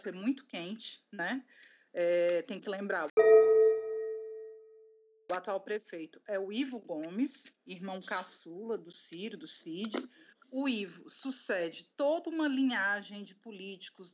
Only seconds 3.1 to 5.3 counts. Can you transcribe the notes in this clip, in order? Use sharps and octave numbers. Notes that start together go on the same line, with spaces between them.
A4 E5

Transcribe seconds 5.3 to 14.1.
o atual prefeito é o Ivo Gomes, irmão caçula do Ciro, do Cid. o Ivo sucede toda uma linhagem de políticos